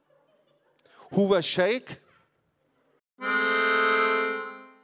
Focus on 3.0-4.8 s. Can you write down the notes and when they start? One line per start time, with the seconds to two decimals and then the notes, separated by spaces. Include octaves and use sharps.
3.21 G#3 A3 C4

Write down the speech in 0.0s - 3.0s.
Hoover Shake,